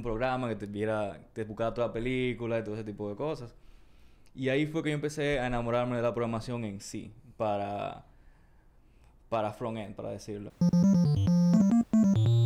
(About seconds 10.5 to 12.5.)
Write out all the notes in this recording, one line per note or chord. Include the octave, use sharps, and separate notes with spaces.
F3
F3
G3
F3
D3
G2
F3
A3
G3
A#3
A3
G3
A2
A#2